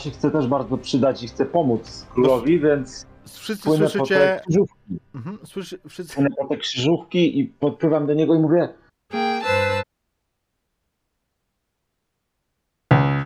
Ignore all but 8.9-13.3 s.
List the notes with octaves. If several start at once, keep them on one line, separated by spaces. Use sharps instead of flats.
A#3 G#4 G5
G2 B4 C5 A5 E6
C#2